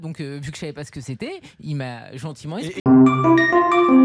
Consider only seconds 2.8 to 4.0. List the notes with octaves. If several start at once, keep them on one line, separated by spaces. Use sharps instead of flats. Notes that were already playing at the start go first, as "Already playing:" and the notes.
C3
D6
E4
A#6
F4
D6
C4